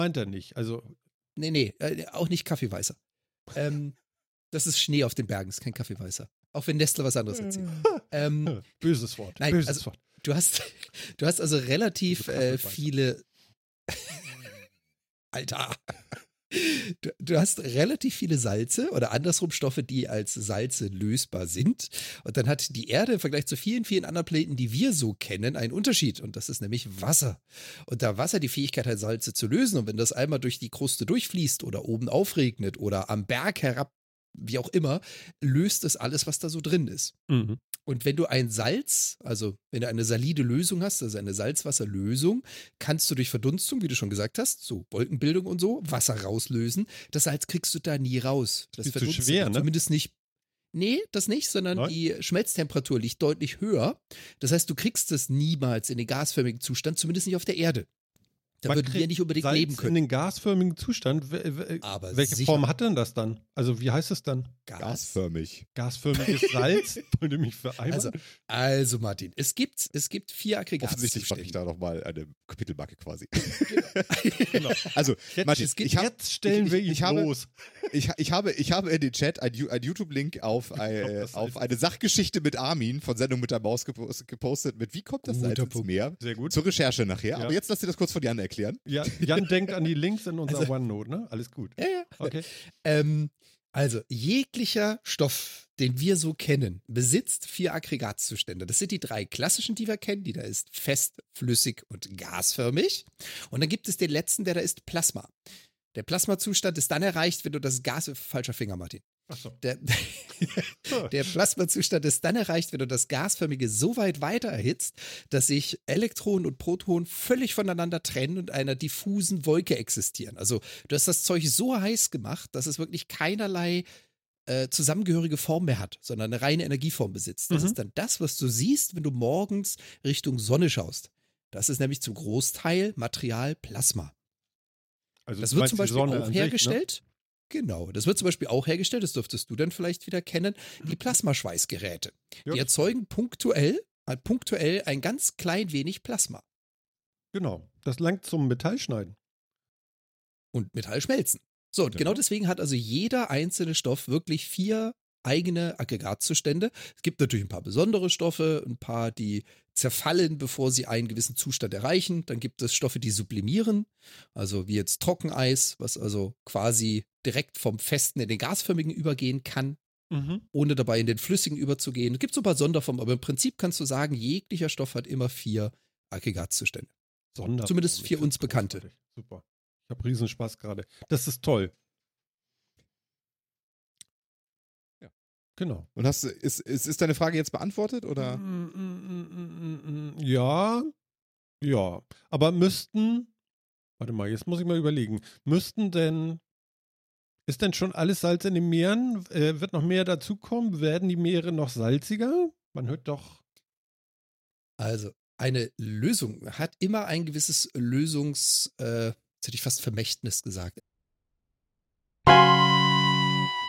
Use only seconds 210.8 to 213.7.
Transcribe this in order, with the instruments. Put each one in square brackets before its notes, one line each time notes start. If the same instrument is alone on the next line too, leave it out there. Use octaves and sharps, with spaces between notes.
[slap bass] C#3 F#3 [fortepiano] F#4 F5 G#5 [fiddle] B5 [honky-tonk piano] C6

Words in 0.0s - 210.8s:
meint er nicht. Also, Nee, nee, äh, auch nicht Kaffeeweißer. Ähm, das ist Schnee auf den Bergen, ist kein Kaffeeweißer. Auch wenn Nestle was anderes erzählt. ähm, böses Wort. Nein, böses also- Wort. du hast, du hast also relativ äh, viele. Alter. Du, du hast relativ viele Salze oder andersrum Stoffe, die als Salze lösbar sind. Und dann hat die Erde im Vergleich zu vielen, vielen anderen Planeten, die wir so kennen, einen Unterschied. Und das ist nämlich Wasser. Und da Wasser die Fähigkeit hat, Salze zu lösen, und wenn das einmal durch die Kruste durchfließt oder oben aufregnet oder am Berg herab, wie auch immer, löst es alles, was da so drin ist. Mhm. Und wenn du ein Salz, also wenn du eine salide Lösung hast, also eine Salzwasserlösung, kannst du durch Verdunstung, wie du schon gesagt hast, so Wolkenbildung und so, Wasser rauslösen. Das Salz kriegst du da nie raus. Das Ist zu schwer, ne? Zumindest nicht. Nee, das nicht, sondern Nein? die Schmelztemperatur liegt deutlich höher. Das heißt, du kriegst es niemals in den gasförmigen Zustand, zumindest nicht auf der Erde. Da Man würden wir kriegt nicht unbedingt Salz leben In können. den gasförmigen Zustand. Aber Welche sicher. Form hat denn das dann? Also, wie heißt es dann? Gas. Gasförmig. Gasförmiges Salz? Wollt ihr mich vereimern? Also, also Martin, es gibt, es gibt vier Offensichtlich mache ich da nochmal eine Kapitelmarke quasi. genau. Also, Jetzt, Martin, es geht, ich, hab, jetzt stellen ich- wir ihn ich habe- los. ich, ich, habe, ich habe in den Chat einen, YouTube-Link auf, ein, auf eine Sachgeschichte mit Armin von Sendung mit der Maus gepos- gepostet mit Wie kommt das Guter Salz ins. Meer? Sehr gut. Zur Recherche nachher. Ja. Aber jetzt lass dir das kurz von Jan erklären. Ja, Jan denkt an die Links in unserer Also- OneNote, ne? Alles gut. Ja, ja. Okay. Ähm, also, jeglicher Stoff, den wir so kennen, besitzt vier Aggregatzustände. Das sind die drei klassischen, die wir kennen. Die da ist fest, flüssig und gasförmig. Und dann gibt es den letzten, der da ist Plasma. Der Plasmazustand ist dann erreicht, wenn du das Gas, falscher Finger, Martin. Achso. Der, der Plasmazustand ist dann erreicht, wenn du das Gasförmige so weit weiter erhitzt, dass sich Elektronen und Protonen völlig voneinander trennen und einer diffusen Wolke existieren. Also du hast das Zeug so heiß gemacht, dass es wirklich keinerlei äh, zusammengehörige Form mehr hat, sondern eine reine Energieform besitzt. Das Mhm. ist dann das, was du siehst, wenn du morgens Richtung Sonne schaust. Das ist nämlich zum Großteil Material Plasma. Also Das wird zum Beispiel auch sich, ne? Genau, das wird zum Beispiel auch hergestellt, das dürftest du dann vielleicht wieder kennen, die Plasmaschweißgeräte. Ja. Die erzeugen punktuell, äh, punktuell ein ganz klein wenig Plasma Genau. Das langt zum Metallschneiden. und Metall schmelzen. So, und genau deswegen hat also jeder einzelne Stoff wirklich vier eigene Aggregatzustände. Es gibt natürlich ein paar besondere Stoffe, ein paar, die zerfallen, bevor sie einen gewissen Zustand erreichen. Dann gibt es Stoffe, die sublimieren, also wie jetzt Trockeneis, was also quasi direkt vom festen in den gasförmigen übergehen kann, Mhm. ohne dabei in den flüssigen überzugehen. Es gibt so ein paar Sonderformen, aber im Prinzip kannst du sagen, jeglicher Stoff hat immer vier Aggregatzustände. Sonderform. Zumindest find's uns Bekannte. großartig. Super. Ich habe Riesenspaß gerade. Das ist toll. Ja. Genau. Und hast du, ist, ist, ist deine Frage jetzt beantwortet oder? Mm, mm, mm, Ja, ja. Aber müssten, warte mal, jetzt muss ich mal überlegen, müssten denn, ist denn schon alles Salz in den Meeren? Äh, wird noch mehr dazukommen? Werden die Meere noch salziger? Man hört doch. Also, eine Lösung hat immer ein gewisses Lösungs, äh, jetzt hätte ich fast Vermächtnis gesagt,